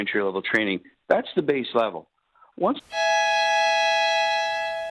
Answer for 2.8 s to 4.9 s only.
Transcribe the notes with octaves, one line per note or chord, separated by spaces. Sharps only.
E5 G#5